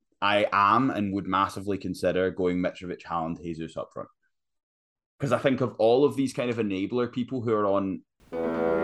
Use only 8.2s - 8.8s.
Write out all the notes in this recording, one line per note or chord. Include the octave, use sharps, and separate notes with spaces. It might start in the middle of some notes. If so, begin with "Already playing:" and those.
E2 B3
A3
B3
G3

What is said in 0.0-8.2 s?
I am and would massively consider going Mitrovic, Haaland, Jesus up front. Because I think of all of these kind of enabler people who are on